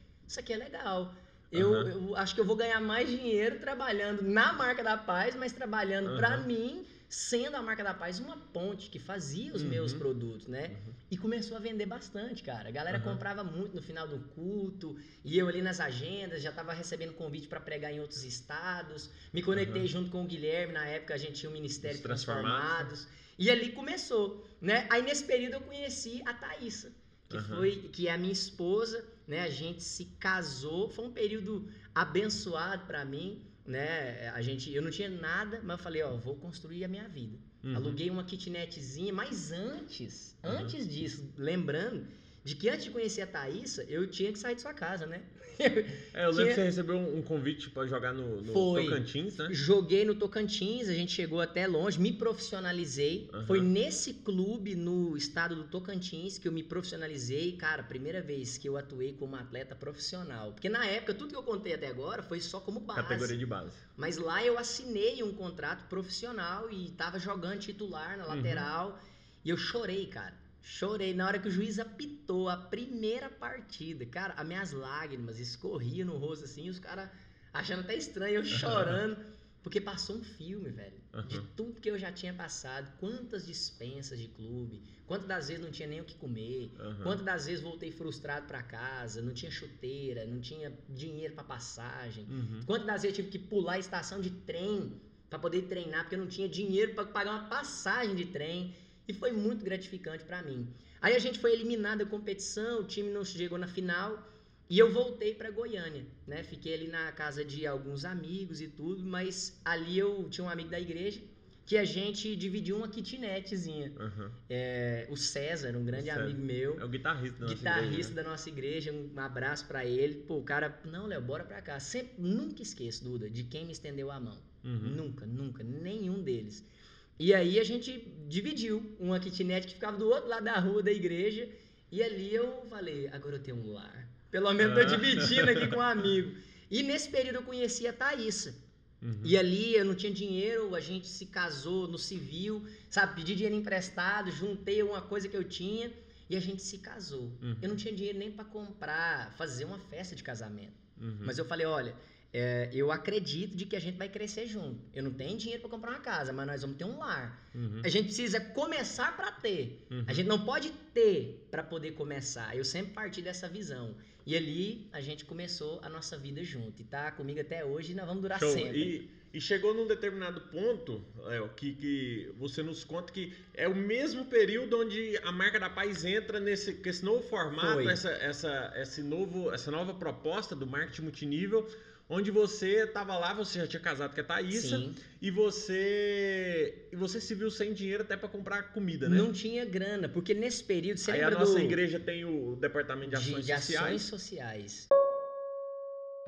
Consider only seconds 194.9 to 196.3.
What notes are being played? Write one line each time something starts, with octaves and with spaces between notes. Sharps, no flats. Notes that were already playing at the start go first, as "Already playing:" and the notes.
C#5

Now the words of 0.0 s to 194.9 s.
isso aqui é legal. Eu, Aham. eu acho que eu vou ganhar mais dinheiro trabalhando na marca da paz, mas trabalhando pra Aham. mim, sendo a marca da paz uma ponte que fazia os Uhum. meus produtos, né? Uhum. E começou a vender bastante, cara. A galera comprava muito no final do culto. E eu ali nas agendas, já tava recebendo convite para pregar em outros estados. Me conectei junto com o Guilherme, na época a gente tinha o Ministério Os Transformados. Transformados. E ali começou, né? Aí nesse período eu conheci a Thaísa, que foi que é a minha esposa, né? A gente se casou, foi um período abençoado para mim. né? A gente, eu não tinha nada, mas eu falei, ó, vou construir a minha vida. Uhum. Aluguei uma kitnetzinha, mas antes, Uhum. antes disso, lembrando de que antes de conhecer a Thaísa, eu tinha que sair de sua casa, né? É, eu lembro Tinha- que você recebeu um, convite pra jogar no, no Foi. Tocantins, né? Joguei no Tocantins, a gente chegou até longe, me profissionalizei. Aham. Foi nesse clube no estado do Tocantins que eu me profissionalizei. Cara, primeira vez que eu atuei como atleta profissional. Porque na época, tudo que eu contei até agora foi só como base. Categoria de base. Mas lá eu assinei um contrato profissional e tava jogando titular na Uhum. lateral. E eu chorei, cara. Chorei na hora que o juiz apitou a primeira partida. Cara, as minhas lágrimas escorriam no rosto assim, os caras achando até estranho, eu chorando. Porque passou um filme, velho. De Uhum. tudo que eu já tinha passado. Quantas dispensas de clube. Quantas das vezes não tinha nem o que comer. Aham. Quantas das vezes voltei frustrado pra casa. Não tinha chuteira, não tinha dinheiro pra passagem. Uhum. Quantas das vezes eu tive que pular a estação de trem para poder treinar, porque eu não tinha dinheiro para pagar uma passagem de trem. E foi muito gratificante para mim. Aí a gente foi eliminado da competição, o time não chegou na final. E eu voltei para Goiânia, né? Fiquei ali na casa de alguns amigos e tudo, mas ali eu tinha um amigo da igreja que a gente dividiu uma kitnetzinha. Aham. É, o César, um grande César. amigo meu, É o guitarrista da nossa guitarrista igreja, né? da nossa igreja, um abraço pra ele. Pô, o cara, não, Léo, bora pra cá. Sempre, nunca esqueço, Duda, de quem me estendeu a mão. Uhum. Nunca, nunca, nenhum deles. E aí a gente dividiu uma kitnet que ficava do outro lado da rua da igreja. E ali eu falei, agora eu tenho um lar. Pelo menos tô Ah. dividindo aqui com um amigo. E nesse período eu conheci a Thaísa. Uhum. E ali eu não tinha dinheiro, a gente se casou no civil, sabe? Pedi dinheiro emprestado, juntei uma coisa que eu tinha e a gente se casou. Uhum. Eu não tinha dinheiro nem para comprar, fazer uma festa de casamento. Uhum. Mas eu falei, olha, é, eu acredito de que a gente vai crescer junto. Eu não tenho dinheiro para comprar uma casa, mas nós vamos ter um lar. Uhum. A gente precisa começar para ter. Uhum. A gente não pode ter para poder começar. Eu sempre parti dessa visão. E ali a gente começou a nossa vida junto. E tá comigo até hoje e nós vamos durar Show. sempre. E, e chegou num determinado ponto, Léo, que, que você nos conta que é o mesmo período onde a marca da Paz entra nesse com esse novo formato, Foi. essa, essa, esse novo, essa nova proposta do marketing multinível, onde você estava lá, você já tinha casado com a Thaísa, Sim. e você e você se viu sem dinheiro até para comprar comida, né? Não tinha grana, porque nesse período, você Aí a nossa do... igreja tem o departamento de ações de sociais ações sociais.